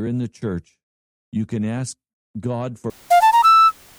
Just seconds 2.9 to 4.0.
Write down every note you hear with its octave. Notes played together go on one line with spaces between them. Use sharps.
F5
A5
A#5
E6